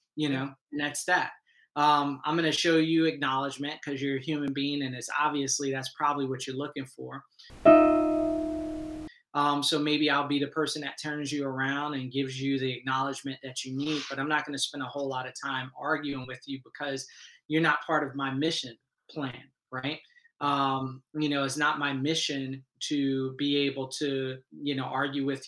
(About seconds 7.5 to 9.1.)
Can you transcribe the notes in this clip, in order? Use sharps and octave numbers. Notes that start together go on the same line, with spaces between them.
D#4 F4 D#5 E5